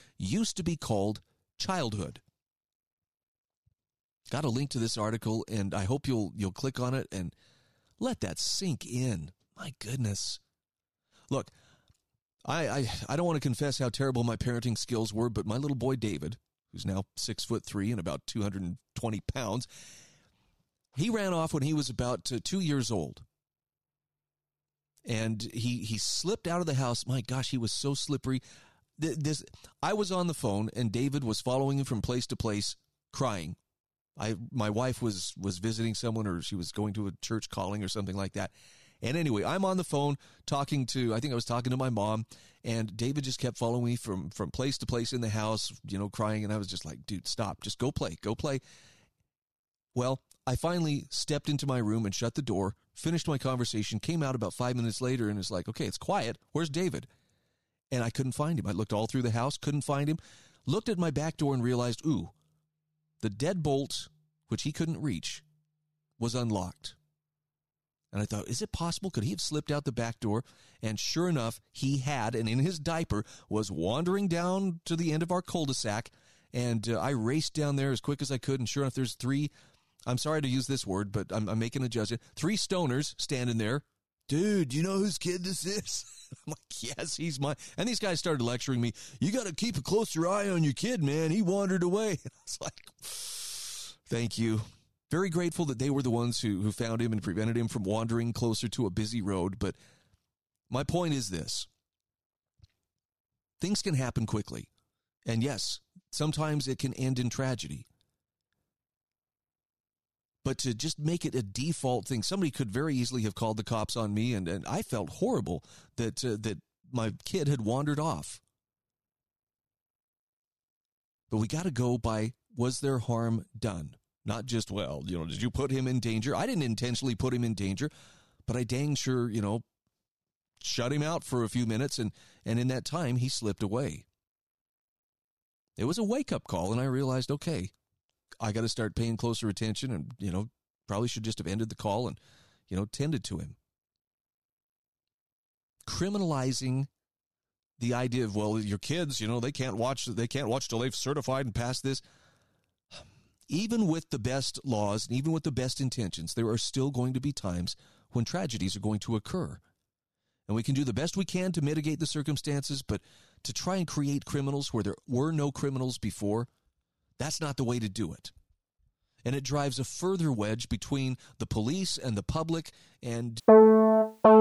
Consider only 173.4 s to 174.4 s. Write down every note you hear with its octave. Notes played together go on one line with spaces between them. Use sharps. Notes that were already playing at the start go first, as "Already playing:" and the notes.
A3
A3